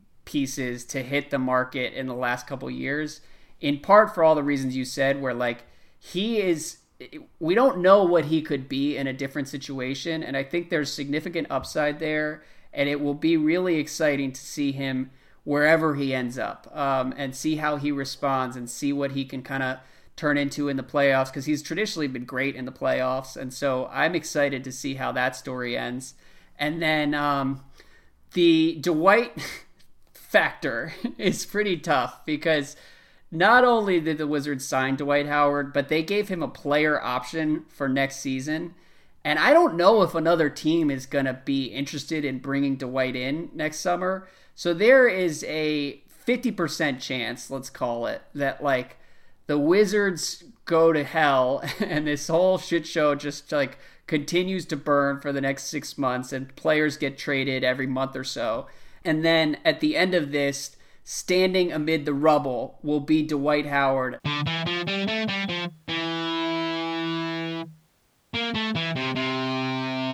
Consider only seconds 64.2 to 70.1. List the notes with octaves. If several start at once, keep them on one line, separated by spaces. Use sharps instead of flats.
D3
E3
F3
G3
A3
G3
F3
E3
A#3
A3
E3
C3
C3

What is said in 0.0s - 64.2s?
pieces to hit the market in the last couple years. In part for all the reasons you said, where like he is, we don't know what he could be in a different situation, and I think there's significant upside there, and it will be really exciting to see him wherever he ends up, um, and see how he responds, and see what he can kind of turn into in the playoffs because he's traditionally been great in the playoffs. And so I'm excited to see how that story ends. And then um, the Dwight factor is pretty tough because not only did the Wizards sign Dwight Howard, but they gave him a player option for next season. And I don't know if another team is going to be interested in bringing Dwight in next summer. So there is a 50% chance, let's call it, that like the Wizards go to hell and this whole shit show just like continues to burn for the next six months and players get traded every month or so. And then at the end of this, standing amid the rubble will be Dwight Howard